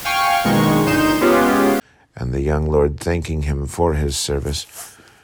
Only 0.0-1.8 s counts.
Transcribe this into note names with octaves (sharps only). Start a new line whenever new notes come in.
F5 G5 G#5 C#6 F6
A#1 B2 D#3 G#3 C#6
G1 A#2 D#4 C6 G6 E7
G#3 B3 C#4 F4 G4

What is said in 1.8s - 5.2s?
and the young lord, thanking him for his service,